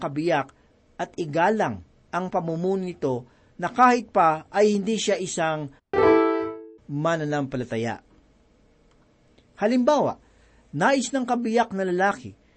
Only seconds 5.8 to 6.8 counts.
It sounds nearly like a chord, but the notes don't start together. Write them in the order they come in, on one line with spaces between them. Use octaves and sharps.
G4 A4 E4